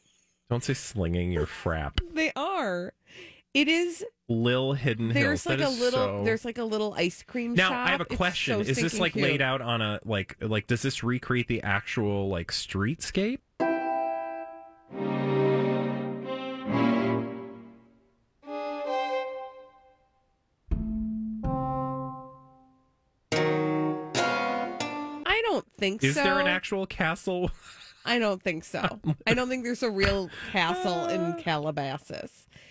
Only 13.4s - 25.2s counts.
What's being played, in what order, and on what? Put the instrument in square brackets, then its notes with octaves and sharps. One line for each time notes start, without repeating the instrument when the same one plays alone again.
[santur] E4 E5 G5
[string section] C#3 G3 A#3 C4 D#4
C4
A#2 G3 C#4 E4
[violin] D4 G#4
C5 G5
[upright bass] A3
[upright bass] C#3 [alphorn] C4
[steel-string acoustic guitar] D#3 F#3
F2 G#3 B3 C#4 F#4 F5
D4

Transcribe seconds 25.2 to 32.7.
I don't think Is so. Is there an actual castle? I don't think so. I don't think there's a real castle in Calabasas.